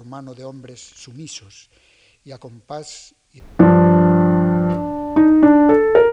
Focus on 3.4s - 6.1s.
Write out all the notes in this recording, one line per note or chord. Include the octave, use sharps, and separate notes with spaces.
G2 F3 D4
D#4
D4
A4
A#4